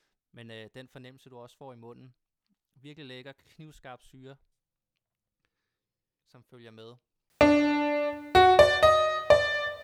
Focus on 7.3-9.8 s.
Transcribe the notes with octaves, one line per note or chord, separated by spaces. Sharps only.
D4
F#4
D5
D#5
D5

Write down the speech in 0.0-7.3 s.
men øh, den fornemmelse, du også får i munden. Virkelig lækker, knivskarp syre, som følger med.